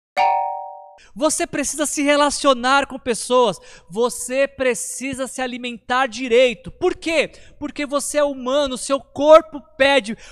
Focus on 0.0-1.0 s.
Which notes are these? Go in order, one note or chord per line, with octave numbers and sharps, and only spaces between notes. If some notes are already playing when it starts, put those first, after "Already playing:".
D5 F#5 G5 A#5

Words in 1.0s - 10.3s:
Você precisa se relacionar com pessoas. Você precisa se alimentar direito. Por quê? Porque você é humano, seu corpo pede,